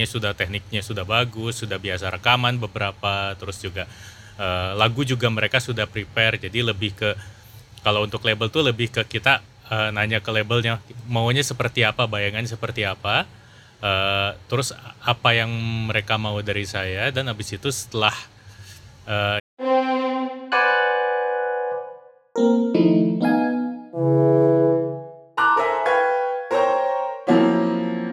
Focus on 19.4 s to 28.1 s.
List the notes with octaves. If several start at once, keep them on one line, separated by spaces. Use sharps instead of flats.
C4
B4 C5 D5 F#5 G#5 F#6
A#3 C4 A#4
D#3 F3 A3 D#4 E4
B3 D#4 F5 G#5
C#3 E3
A5 A#5 C6 D6 F#6
A4 A#4 C5 E5 G#5
B4 F5 G5 C#6 G#6
A#4 C5 C#5 G5 A#5 C#6
F3 F#3 A#3 C4 C#4 E4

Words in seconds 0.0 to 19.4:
sudah tekniknya sudah bagus sudah biasa rekaman beberapa terus juga uh, lagu juga mereka sudah prepare jadi lebih ke kalau untuk label tuh lebih ke kita uh, nanya ke labelnya maunya seperti apa bayangannya seperti apa uh, terus apa yang mereka mau dari saya dan habis itu setelah uh,